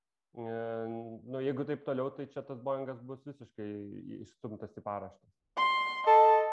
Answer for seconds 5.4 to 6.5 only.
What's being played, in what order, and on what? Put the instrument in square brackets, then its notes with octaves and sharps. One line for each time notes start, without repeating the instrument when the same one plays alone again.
[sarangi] C6
[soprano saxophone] A4 [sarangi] D#5 [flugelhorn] A5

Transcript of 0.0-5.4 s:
E, nu, jeigu taip toliau, tai čia tas Boeingas bus visiškai išstumtas į paraštę.